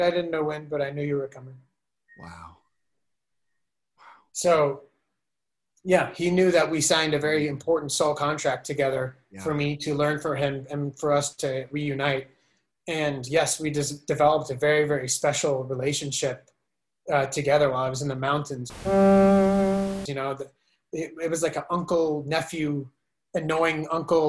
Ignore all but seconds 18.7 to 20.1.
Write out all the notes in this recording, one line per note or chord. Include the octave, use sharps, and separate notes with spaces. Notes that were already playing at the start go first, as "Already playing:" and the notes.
G3